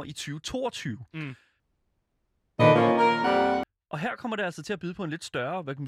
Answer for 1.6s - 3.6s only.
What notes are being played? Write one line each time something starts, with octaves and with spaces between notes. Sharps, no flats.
A#2 D3 D#3 B4 D#5
F3 A#3 C#4 F4
A#4
F2 G3 F#5